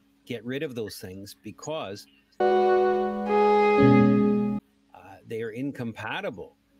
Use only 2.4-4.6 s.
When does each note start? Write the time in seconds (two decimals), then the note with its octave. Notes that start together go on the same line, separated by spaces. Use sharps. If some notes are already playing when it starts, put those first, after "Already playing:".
Already playing: G#3 F#4 B4 D5
3.28 G#4
3.78 B2 G#3 C#4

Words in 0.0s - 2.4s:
get rid of those things because